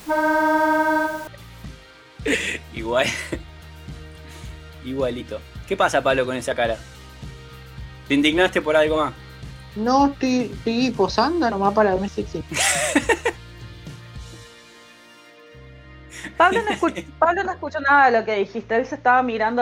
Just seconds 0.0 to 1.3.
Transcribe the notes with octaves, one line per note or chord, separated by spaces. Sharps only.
D#4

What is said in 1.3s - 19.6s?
Igual. Igualito. ¿Qué pasa, Pablo, con esa cara? ¿Te indignaste por algo más? No, estoy, estoy posando nomás para verme sexy. Pablo no, escuchó, Pablo no escuchó nada de lo que dijiste, él se estaba mirando